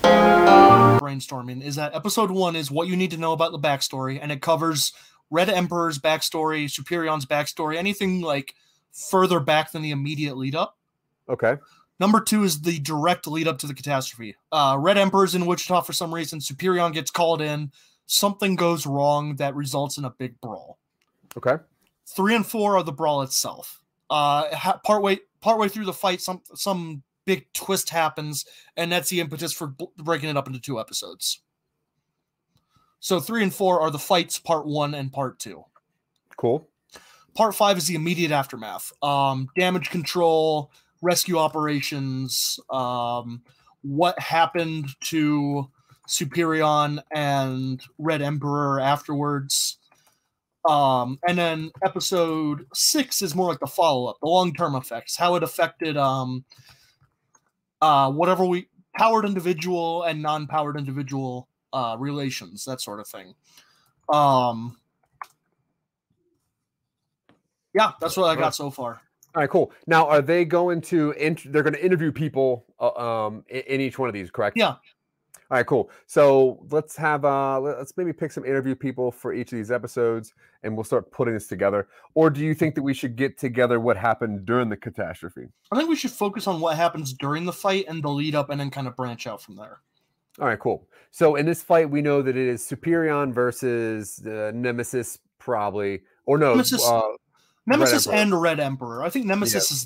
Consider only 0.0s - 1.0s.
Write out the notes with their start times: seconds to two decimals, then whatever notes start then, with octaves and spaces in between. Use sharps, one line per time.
0.04 F3 G#3
0.26 F4
0.47 G3 D4
0.69 A#2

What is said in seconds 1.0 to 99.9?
brainstorming, is that episode one is what you need to know about the backstory, and it covers Red Emperor's backstory, Superion's backstory, anything like further back than the immediate lead up. Okay. Number two is the direct lead up to the catastrophe. Uh, Red Emperor's in Wichita for some reason. Superion gets called in. Something goes wrong that results in a big brawl. Okay. Three and four are the brawl itself. Uh, ha- partway partway through the fight, some some big twist happens, and that's the impetus for b- breaking it up into two episodes. So three and four are the fights, part one and part two. Cool. Part five is the immediate aftermath. Um, damage control, rescue operations, um, what happened to Superion and Red Emperor afterwards. Um, and then episode six is more like the follow up, the long term effects, how it affected um, uh, whatever we powered individual and non powered individual uh, relations, that sort of thing. Um, yeah, that's what I got so far. All right, cool. Now, are they going to? Int- they're going to interview people uh, um, in, in each one of these, correct? Yeah. All right, cool. So let's have uh, let- let's maybe pick some interview people for each of these episodes, and we'll start putting this together. Or do you think that we should get together what happened during the catastrophe? I think we should focus on what happens during the fight and the lead up, and then kind of branch out from there. All right, cool. So in this fight, we know that it is Superion versus uh, Nemesis, probably, or no, Nemesis- uh, Nemesis Emperor. and Red Emperor. I think Nemesis is